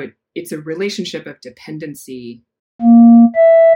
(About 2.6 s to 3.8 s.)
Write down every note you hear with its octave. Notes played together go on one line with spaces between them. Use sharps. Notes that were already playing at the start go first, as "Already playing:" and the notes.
A#3
E5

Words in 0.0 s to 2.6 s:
it, it's a relationship of dependency